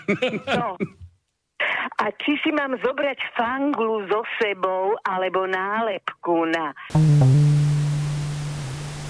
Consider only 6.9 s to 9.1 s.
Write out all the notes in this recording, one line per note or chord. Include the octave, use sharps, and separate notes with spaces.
D#3
D3
C3
D3
C3
D3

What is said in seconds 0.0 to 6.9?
No. A či si mám zobrať fanglu so sebou alebo nálepku na,